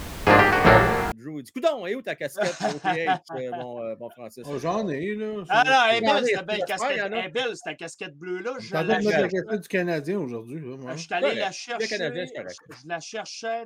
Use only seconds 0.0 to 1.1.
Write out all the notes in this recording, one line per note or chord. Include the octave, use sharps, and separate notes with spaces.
G#2 F3 A#3 D4 G#4
G4
F#4
A#1 A2 F#3 A#3 D4